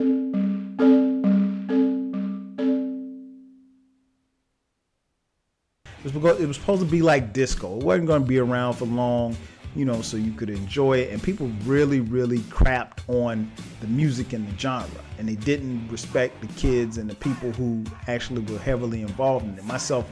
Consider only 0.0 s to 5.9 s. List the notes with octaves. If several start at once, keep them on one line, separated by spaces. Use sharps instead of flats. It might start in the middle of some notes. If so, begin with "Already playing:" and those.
Already playing: C4 A4 D5
G3
C4 A4 D5
G3
C4 A4 D5
G3
C4 A4 D5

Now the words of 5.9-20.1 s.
it was, it was supposed to be like disco. It wasn't gonna be around for long, you know, so you could enjoy it. And people really, really crapped on the music and the genre, and they didn't respect the kids and the people who actually were heavily involved in it, myself